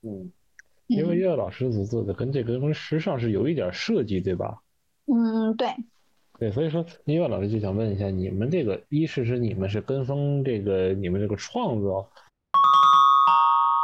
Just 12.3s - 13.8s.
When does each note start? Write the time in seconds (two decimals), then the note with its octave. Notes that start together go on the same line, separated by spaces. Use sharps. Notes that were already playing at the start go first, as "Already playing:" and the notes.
12.54 C#6
12.64 D#6
12.74 C#6
12.83 D#6
12.93 C#6
13.27 A#5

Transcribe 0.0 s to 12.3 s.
嗯，因为岳老师所做的跟这个跟时尚是有一点设计，对吧？嗯，对。对，所以说岳老师就想问一下，你们这个一是是你们是跟风这个你们这个创作，